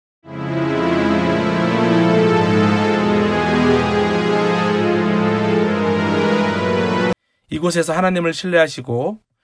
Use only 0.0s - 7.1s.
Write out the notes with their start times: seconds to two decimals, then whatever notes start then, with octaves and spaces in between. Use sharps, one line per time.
0.23 F2 C#3 F3 G#3 E4
1.11 A#2 F3 A3
1.55 A4
1.98 G#2 F3 G#3
2.42 A4
2.86 E2 B2 G#3 G#4
3.30 G4
3.74 G#2 F3 G#3 G#4
4.18 A4
4.62 A2 F3 G#3
5.05 A4
5.49 G2 E3 G#3 A#4
5.93 B4
6.37 A#2 F#3 A3 B4
6.81 B4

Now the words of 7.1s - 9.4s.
이곳에서 하나님을 신뢰하시고